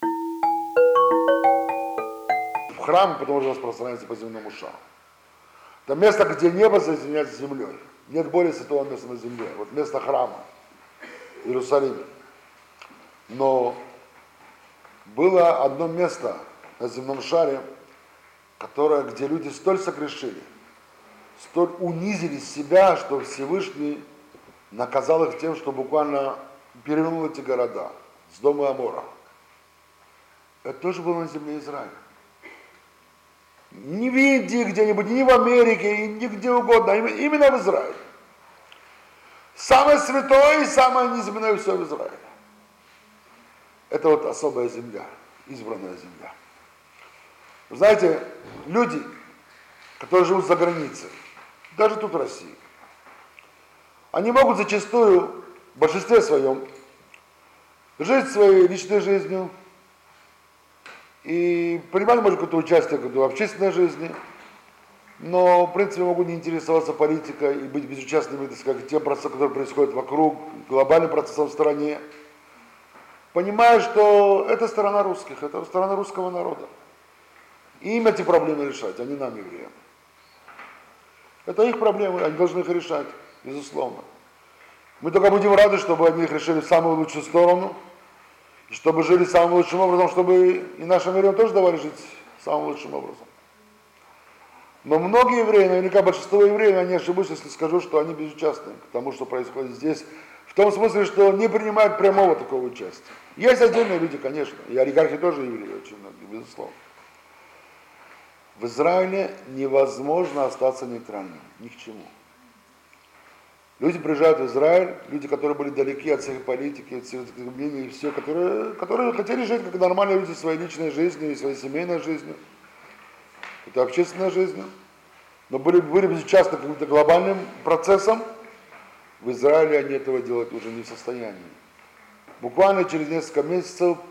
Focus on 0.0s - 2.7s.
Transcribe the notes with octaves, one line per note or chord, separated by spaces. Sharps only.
E4
G#5
B4
C#6
E4
C#5
G5
A5
A4
F#5
A5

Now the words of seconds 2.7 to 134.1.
в храм, потому что распространяется по земному шару. Это место, где небо соединяется с землей. Нет более святого места на земле. Вот место храма в Иерусалиме. Но было одно место на земном шаре, которое, где люди столь согрешили– столь унизили себя, что Всевышний наказал их тем, что буквально перевернул эти города с дома Амора. Это тоже было на земле Израиля. Не в Индии где-нибудь, не в Америке, не где угодно, а именно в Израиле. Самое святое и самое неземное все в Израиле. Это вот особая земля, избранная земля. Вы знаете, люди, которые живут за границей, даже тут в России, они могут зачастую, в большинстве своем, жить своей личной жизнью и принимать, может, какое-то участие в общественной жизни, но, в принципе, могут не интересоваться политикой и быть безучастными, так сказать, тем процессам, которые происходят вокруг, глобальным процессом в стране, понимая, что это сторона русских, это сторона русского народа. И им эти проблемы решать, а не нам, евреям. Это их проблемы, они должны их решать, безусловно. Мы только будем рады, чтобы они их решили в самую лучшую сторону, чтобы жили самым лучшим образом, чтобы и нашим евреям тоже давали жить самым лучшим образом. Но многие евреи, наверняка большинство евреев, я не ошибусь, если скажу, что они безучастны к тому, что происходит здесь, том смысле, что не принимают прямого такого участия. Есть отдельные люди, конечно, и олигархи тоже евреи, очень многие, безусловно. В Израиле невозможно остаться нейтральным, ни к чему. Люди приезжают в Израиль, люди, которые были далеки от всех политики, от всех мнений и все, которые, которые хотели жить как нормальные люди своей личной жизнью и своей семейной жизнью, это общественной жизнью, но были, были безучастны каким-то глобальным процессом, в Израиле они этого делать уже не в состоянии. Буквально через несколько месяцев